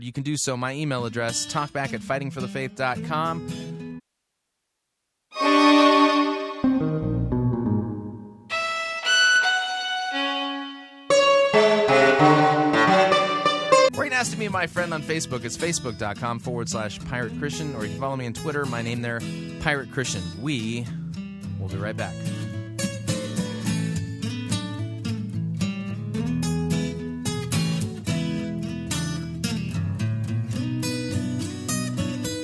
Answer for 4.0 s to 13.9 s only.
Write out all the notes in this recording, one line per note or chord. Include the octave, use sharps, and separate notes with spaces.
D4 G4 D#5 C#6 D#6
C4
D#3
A#1
B2
A#2
G#2
E5
F#6
F#5
C#4
C#5
G#3
C3
D3
A2
F#3
D5
D5
C5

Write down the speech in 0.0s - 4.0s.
you can do so. My email address, talkback at fightingforthefaith.com.